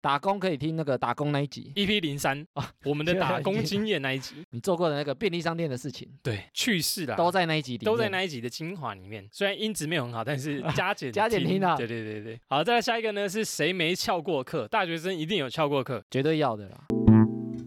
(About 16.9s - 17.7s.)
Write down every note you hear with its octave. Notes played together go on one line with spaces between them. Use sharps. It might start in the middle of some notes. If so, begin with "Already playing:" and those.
Already playing: B2 A3 E4 G4
A2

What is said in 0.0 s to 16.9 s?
打工可以听那个打工那一集，EP 零三啊，我们的打工经验那一集，你做过的那个便利商店的事情对趣事啦，都在那一集里，都在那一集的精华里面。虽然音质没有很好，但是 加减加减听啊对对对对。好，再来下一个呢，是谁没翘过课？大学生一定有翘过课，绝对要的啦。